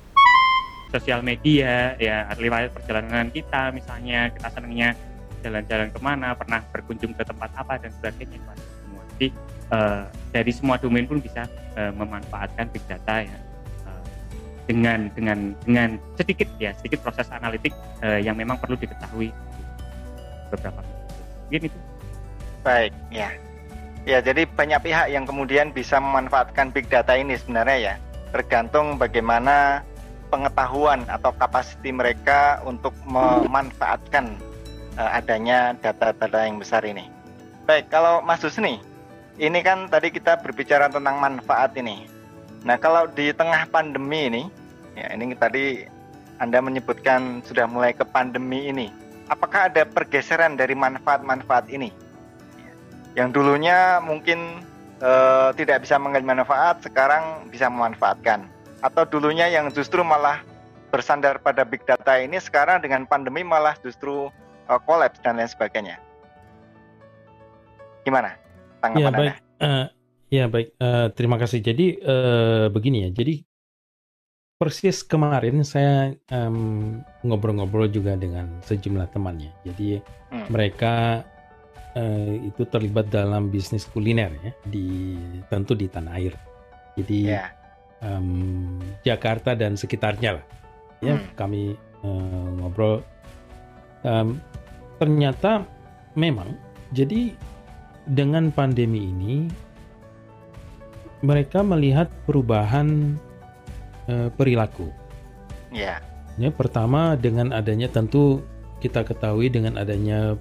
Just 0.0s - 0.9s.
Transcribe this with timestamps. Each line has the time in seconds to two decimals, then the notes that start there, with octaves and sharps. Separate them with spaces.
0.17 C#6
0.26 B5
0.34 C6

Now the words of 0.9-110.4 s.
sosial media ya, riwayat perjalanan kita misalnya kita senangnya jalan-jalan ke mana, pernah berkunjung ke tempat apa dan sebagainya semua. Jadi uh, dari semua domain pun bisa uh, memanfaatkan big data ya dengan dengan dengan sedikit ya sedikit proses analitik uh, yang memang perlu diketahui beberapa mungkin itu baik ya ya jadi banyak pihak yang kemudian bisa memanfaatkan big data ini sebenarnya ya tergantung bagaimana pengetahuan atau kapasiti mereka untuk memanfaatkan uh, adanya data-data yang besar ini. Baik, kalau Mas Husni, ini kan tadi kita berbicara tentang manfaat ini. Nah, kalau di tengah pandemi ini, ya ini tadi Anda menyebutkan sudah mulai ke pandemi ini. Apakah ada pergeseran dari manfaat-manfaat ini? yang dulunya mungkin uh, tidak bisa mengambil manfaat, sekarang bisa memanfaatkan. Atau dulunya yang justru malah bersandar pada big data ini, sekarang dengan pandemi malah justru uh, collapse dan lain sebagainya. Gimana? Tanggapan ya, baik. Uh, ya baik. Uh, terima kasih. Jadi uh, begini ya. Jadi persis kemarin saya ngobrol-ngobrol um, juga dengan sejumlah temannya. Jadi hmm. mereka uh, itu terlibat dalam bisnis kuliner ya di tentu di tanah air. Jadi yeah. Ya. um, Jakarta dan sekitarnya lah. Ya hmm. kami uh, ngobrol. Um, ternyata memang jadi dengan pandemi ini mereka melihat perubahan uh, perilaku. Ya. Yeah. Ya, pertama dengan adanya tentu kita ketahui dengan adanya